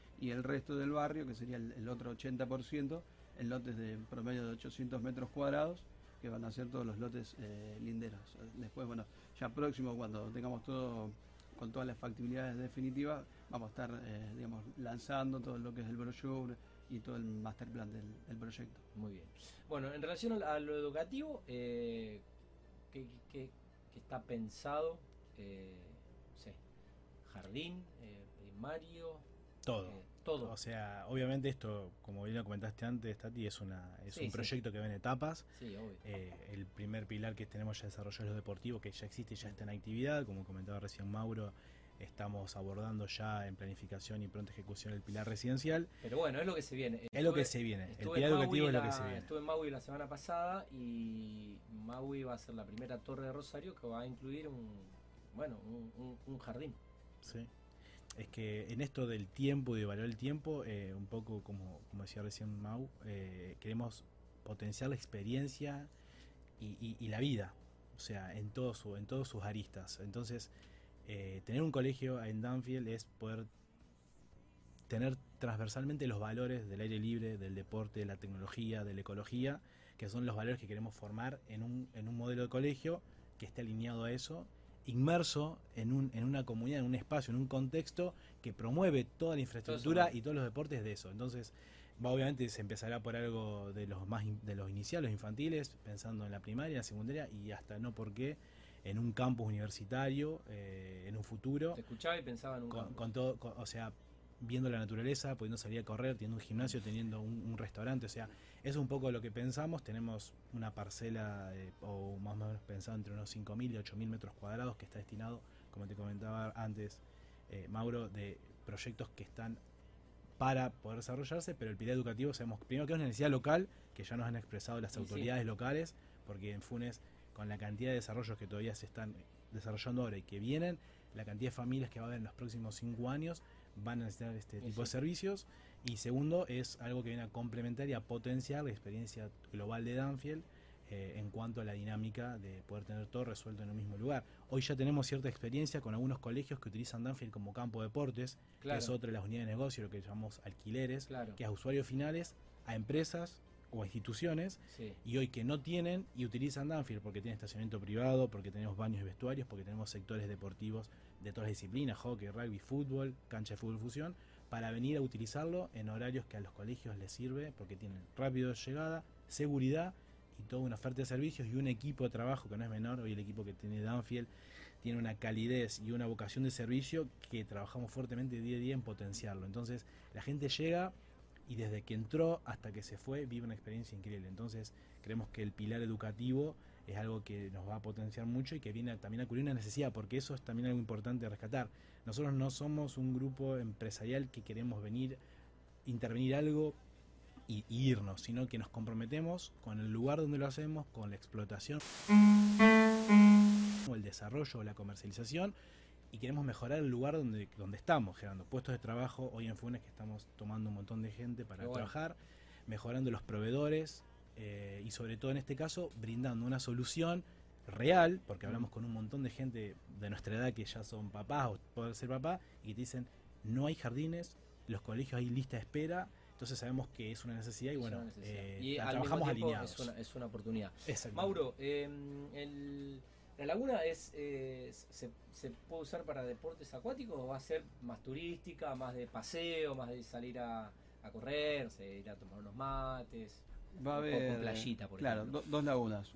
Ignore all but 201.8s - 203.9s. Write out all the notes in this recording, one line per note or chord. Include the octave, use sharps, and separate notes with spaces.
G#3
A3
G#3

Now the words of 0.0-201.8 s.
y el resto del barrio, que sería el, el otro 80%, en lotes de promedio de 800 metros cuadrados, que van a ser todos los lotes eh, linderos. Después, bueno, ya próximo, cuando tengamos todo con todas las factibilidades definitivas, vamos a estar, eh, digamos, lanzando todo lo que es el brochure y todo el master plan del, del proyecto. Muy bien. Bueno, en relación a, lo educativo, eh, ¿qué, qué- qué está pensado? Eh, no sé, jardín, eh, primario, Todo. Todo. O sea, obviamente esto, como bien lo comentaste antes, Tati, es, una, es Sí, un sí. proyecto que ve en etapas. sí, obvio. Eh, el primer pilar que tenemos ya desarrollado es lo deportivo, que ya existe y ya está en actividad. Como comentaba recién Mauro, estamos abordando ya en planificación y pronta ejecución el pilar residencial. Pero bueno, es lo que se viene. Es lo que se viene. El pilar educativo es lo que se viene. Estuve en Maui la semana pasada y Maui va a ser la primera torre de Rosario que va a incluir un, bueno, un, un- un jardín. Sí. Es que en esto del tiempo y de valorar el tiempo, eh, un poco como, como decía recién Mau, eh, queremos potenciar la experiencia y, la vida, o sea, en, todo su, en todos sus aristas. Entonces, eh, tener un colegio en Danfield es poder tener transversalmente los valores del aire libre, del deporte, de la tecnología, de la ecología, que son los valores que queremos formar en un, en un modelo de colegio que esté alineado a eso inmerso en, un, en una comunidad, en un espacio, en un contexto que promueve toda la infraestructura y todos los deportes de eso. Entonces, obviamente se empezará por algo de los más de los iniciales, infantiles, pensando en la primaria, la secundaria y hasta no por qué en un campus universitario, eh, en un futuro. Te escuchaba y pensaba en un con, con todo, o sea, viendo la naturaleza, pudiendo salir a correr, teniendo un gimnasio, teniendo un, restaurante, o sea, eso es un poco lo que pensamos, tenemos una parcela, o más o menos pensado entre unos 5.000 y 8.000 metros cuadrados que está destinado, como te comentaba antes, eh, Mauro, de proyectos que están para poder desarrollarse, pero el pilar educativo sabemos primero que es una necesidad local, que ya nos han expresado las autoridades locales, porque en Funes, con la cantidad de desarrollos que todavía se están desarrollando ahora y que vienen, la cantidad de familias que va a haber en los próximos cinco años, van a necesitar este tipo de servicios. Y segundo, es algo que viene a complementar y a potenciar la experiencia global de Danfield eh, en cuanto a la dinámica de poder tener todo resuelto en un mismo lugar. Hoy ya tenemos cierta experiencia con algunos colegios que utilizan Danfield como campo de deportes, que es otra de las unidades de negocio, lo que llamamos alquileres, que es a usuarios finales, a empresas o a instituciones y hoy que no tienen y utilizan Danfield porque tiene estacionamiento privado, porque tenemos baños y vestuarios, porque tenemos sectores deportivos de todas las disciplinas, hockey, rugby, fútbol, cancha de fútbol fusión, para venir a utilizarlo en horarios que a los colegios les sirve porque tienen rápido llegada, seguridad y toda una oferta de servicios y un equipo de trabajo que no es menor. Hoy el equipo que tiene Danfield tiene una calidez y una vocación de servicio que trabajamos fuertemente día a día en potenciarlo. Entonces la gente llega y desde que entró hasta que se fue vive una experiencia increíble. Entonces creemos que el pilar educativo es algo que nos va a potenciar mucho y que viene también a cubrir una necesidad, porque eso es también algo importante de rescatar. Nosotros no somos un grupo empresarial que queremos venir, intervenir algo y, irnos, sino que nos comprometemos con el lugar donde lo hacemos, con la explotación